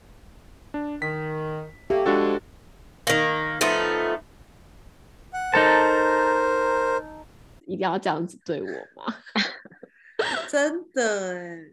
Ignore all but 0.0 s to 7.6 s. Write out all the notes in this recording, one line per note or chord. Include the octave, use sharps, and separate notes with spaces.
D4
D#3 B6
A3 A#3 G4
F3 G#3 D4 F#4 A4
D#3 A#3
F3 A3 B3 D#4
F#5
D#4 A4 A#4 C5 A5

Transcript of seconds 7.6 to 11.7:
一定要这样子对我吗？真的哎。